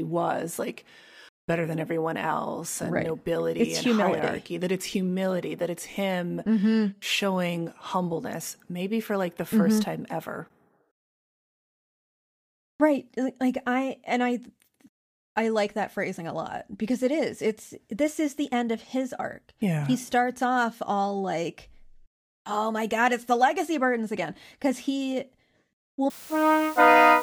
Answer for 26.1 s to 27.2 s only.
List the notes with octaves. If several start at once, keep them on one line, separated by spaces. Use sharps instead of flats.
D#4
B3 D#4 B4 F5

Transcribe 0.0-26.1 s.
was like better than everyone else and Right. nobility It's and humility. hierarchy that it's humility that it's him Mhm. showing humbleness maybe for like the 1st Mhm. time ever Right. Like I and I I like that phrasing a lot because it is. It's this is the end of his arc. yeah He starts off all like oh my god, it's the legacy burdens again because he well